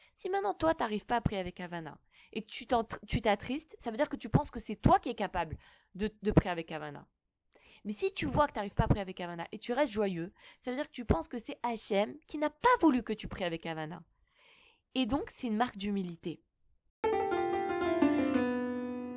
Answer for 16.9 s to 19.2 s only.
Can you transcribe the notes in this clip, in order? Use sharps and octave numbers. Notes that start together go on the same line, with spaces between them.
A4
G4
A4
F4
G4
G4
F4
F4
E4
D4
C4
B3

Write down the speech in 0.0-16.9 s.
Si maintenant toi, t'arrives pas à prier avec Havana, et que tu t'attristes, ça veut dire que tu penses que c'est toi qui es capable de, de prier avec Havana. Mais si tu vois que tu n'arrives pas à prier avec Havana et tu restes joyeux, ça veut dire que tu penses que c'est Hachem qui n'a pas voulu que tu pries avec Havana. Et donc, c'est une marque d'humilité.